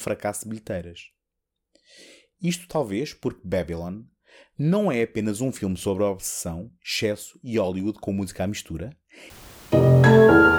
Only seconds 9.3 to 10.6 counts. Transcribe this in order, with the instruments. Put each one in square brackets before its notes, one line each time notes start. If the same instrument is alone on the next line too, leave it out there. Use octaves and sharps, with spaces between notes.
[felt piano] F1 D#5
[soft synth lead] A3 [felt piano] A5 G#6
[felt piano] E2 [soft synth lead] F6